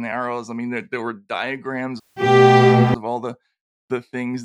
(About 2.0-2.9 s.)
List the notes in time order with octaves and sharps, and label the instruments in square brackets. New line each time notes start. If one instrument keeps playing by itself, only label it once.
[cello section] B2 A3 G4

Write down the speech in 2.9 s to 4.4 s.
of all the the things